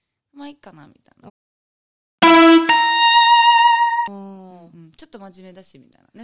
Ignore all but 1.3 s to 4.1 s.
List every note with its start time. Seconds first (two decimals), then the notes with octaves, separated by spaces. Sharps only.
2.23 E4
2.70 A#5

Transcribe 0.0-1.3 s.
まあいいかな、みたいな。